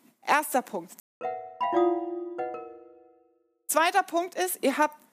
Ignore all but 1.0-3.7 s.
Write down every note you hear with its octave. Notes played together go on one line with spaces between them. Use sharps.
A#4 B4 E5 F#5
E5 F5 G5 B5
E4 F4 D5 F5 F#5 D#6
B4 D#5 F#5
A#4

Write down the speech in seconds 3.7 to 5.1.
Zweiter Punkt ist, ihr habt